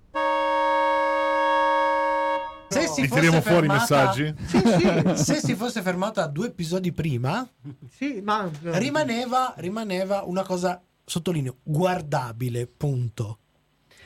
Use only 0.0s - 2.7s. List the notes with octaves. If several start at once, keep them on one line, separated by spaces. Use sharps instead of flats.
D#4 C#5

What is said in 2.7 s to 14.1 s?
se si fosse tiriamo fuori i fermata- messaggi? Sì, sì, Se si fosse fermata a due episodi prima, sì, ma rimaneva, rimaneva una cosa, sottolineo, guardabile, punto.